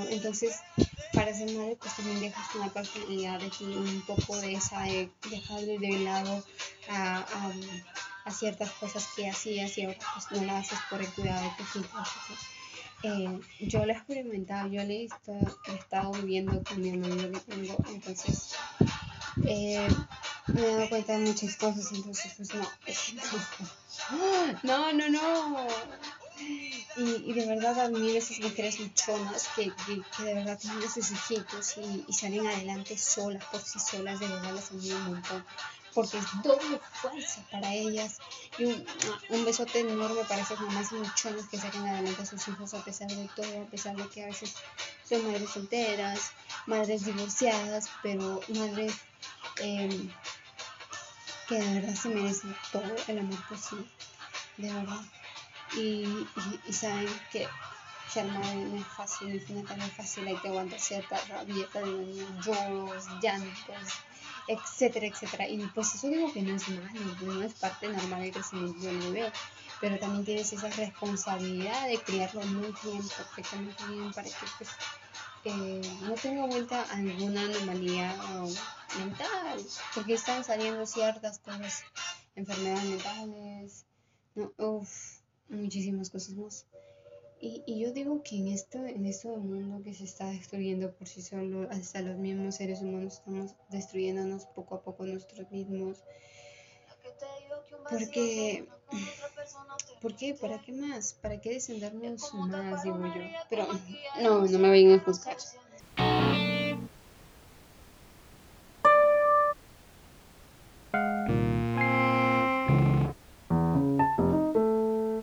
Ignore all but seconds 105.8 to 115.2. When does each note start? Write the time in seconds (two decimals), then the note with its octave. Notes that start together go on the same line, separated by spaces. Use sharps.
105.99 B1 C#4 D#4 D#5 F#5
106.19 B2 A3 A#3 C#4 F4
106.32 D4
108.85 D5
110.94 G#3 F5 F#5
111.28 C2 A#2 D#3
111.77 C4 G#5 C7
112.68 C#2 C#3 E3
113.50 E2
113.74 C#3
113.99 A5
114.18 F1
114.32 D#4
114.55 A3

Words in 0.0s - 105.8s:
Entonces, para ser madre, pues también dejas una personalidad de ti, un poco de esa, de dejar de lado a, a, ciertas cosas que hacías y ahora pues no las haces por el cuidado de tus hijos. Eh, yo lo he experimentado, yo le he, estado viviendo con mi hermano que tengo, entonces eh, me he dado cuenta de muchas cosas, entonces pues no, no, no, no. Y, de verdad admiro esas mujeres luchonas que, que, de verdad tienen sus hijitos y, salen adelante solas, por sí solas, de verdad las admiro un montón. Porque es doble fuerza para ellas. Y un, un besote enorme para esas mamás luchonas que salen adelante a sus hijos a pesar de todo, a pesar de que a veces son madres solteras, madres divorciadas, pero madres em, que de verdad se merecen todo el amor posible. De verdad y, saben que madre no es fácil, es una tarea fácil, hay que aguantar cierta los lloros, llantos, etcétera, etcétera. Y pues eso digo que no es malo, no es parte normal del crecimiento del bebé, pero también tienes esa responsabilidad de criarlo muy bien, perfectamente bien, para que pues eh, no tenga vuelta alguna anomalía mental, porque están saliendo ciertas cosas, enfermedades mentales, no, uff muchísimas cosas más. Y, y, yo digo que en esto, en este mundo que se está destruyendo por sí solo, hasta los mismos seres humanos estamos destruyéndonos poco a poco nosotros mismos. Porque, ¿por qué? ¿Para qué más? ¿Para qué descendernos más, digo yo? Pero no, no me vayan a juzgar.